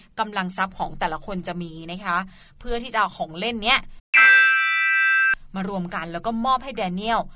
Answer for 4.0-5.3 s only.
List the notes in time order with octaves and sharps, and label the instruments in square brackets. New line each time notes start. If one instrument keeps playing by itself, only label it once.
[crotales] E6 G6 B6 C7 D7 E7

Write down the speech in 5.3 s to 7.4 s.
มารวมกันแล้วก็มอบให้แดเนียล